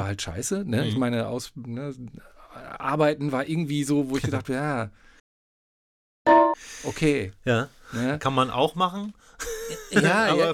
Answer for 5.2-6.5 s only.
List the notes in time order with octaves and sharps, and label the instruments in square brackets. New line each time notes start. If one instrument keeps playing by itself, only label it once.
[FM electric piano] E4 [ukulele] F4 D5 [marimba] A#5